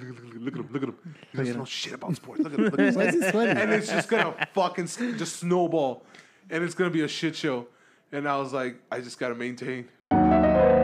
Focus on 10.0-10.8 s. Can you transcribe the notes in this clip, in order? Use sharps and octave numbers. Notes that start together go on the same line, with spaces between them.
D#2 D#3 F#3 F#5
E5
D#5
C5
B4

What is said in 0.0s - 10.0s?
look, look, look at him, look at him. He doesn't know shit about sports. Look at him. Look at him. Why is he sweating? and it's just gonna fucking s- just snowball, and it's gonna be a shit show. And I was like, I just gotta maintain,